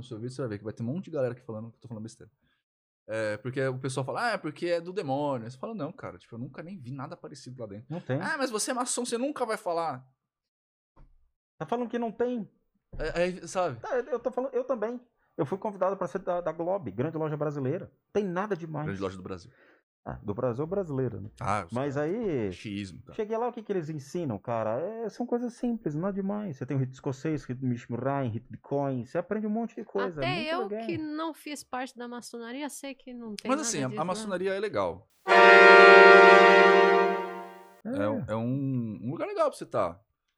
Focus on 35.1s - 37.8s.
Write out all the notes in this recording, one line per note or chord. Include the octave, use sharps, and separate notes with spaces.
F#3 G3 F4 G4 A#4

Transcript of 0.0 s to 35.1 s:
seu vídeo, você vai ver que vai ter um monte de galera aqui falando que eu tô falando besteira. É, porque o pessoal fala, ah, é porque é do demônio. Você fala, não, cara, tipo, eu nunca nem vi nada parecido lá dentro. Não tem. Ah, mas você é maçom, você nunca vai falar. Tá falando que não tem. É, é, sabe? Tá, eu tô falando, eu também. Eu fui convidado para ser da, da Globe, grande loja brasileira. Tem nada demais. Grande loja do Brasil. Ah, do Brasil brasileiro, né? Ah, Mas aí, Xismo, tá. cheguei lá, o que, que eles ensinam, cara? É, são coisas simples, nada demais. Você tem o rito escocês, rito de Mishmurai, rito de coins, você aprende um monte de coisa. é Até muito eu legal. que não fiz parte da maçonaria sei que não tem Mas nada assim, a- disso, a né? maçonaria é legal.